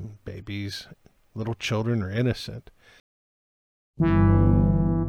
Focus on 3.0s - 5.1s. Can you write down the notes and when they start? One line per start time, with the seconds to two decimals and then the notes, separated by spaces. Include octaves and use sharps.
4.00 G1 E3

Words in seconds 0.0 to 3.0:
babies, little children are innocent.